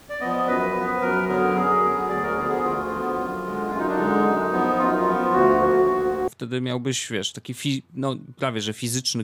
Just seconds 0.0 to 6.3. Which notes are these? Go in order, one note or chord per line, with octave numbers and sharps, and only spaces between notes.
D5
F3 B3 D#5
F#2 B4
F3 B3
F#2 A#4
D3 F#3 B3 A#4
F#2 G#4
D3 F#3 B3
D2 D5
G#4
A#4
D3 F3 B3 G#4
G#4
D2 F4
D3 F3 B3
F#2
D3 G#3
F#2 F4
D#4
D4
D3 G#3 D#4
F#2
F3 B3
F#2 F4
D#4
F4
F3 B3
D2 F#4
D3 F3 A#3
D2 F#4